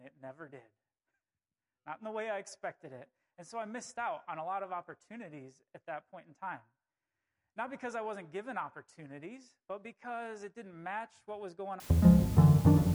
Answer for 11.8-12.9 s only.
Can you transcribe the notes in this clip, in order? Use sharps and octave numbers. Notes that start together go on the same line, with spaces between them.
E2
C#2 F3 G#3
G#1
F#2 D3 E3
F#2 D#3 D4
F#1 F2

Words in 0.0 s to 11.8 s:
it never did. Not in the way I expected it. And so I missed out on a lot of opportunities at that point in time. Not because I wasn't given opportunities, but because it didn't match what was going